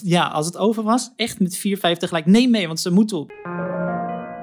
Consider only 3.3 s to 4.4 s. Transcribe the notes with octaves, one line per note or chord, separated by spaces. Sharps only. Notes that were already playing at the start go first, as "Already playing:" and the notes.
Already playing: G#4
F3
C#5
F3
D#5
A#3 F5
B4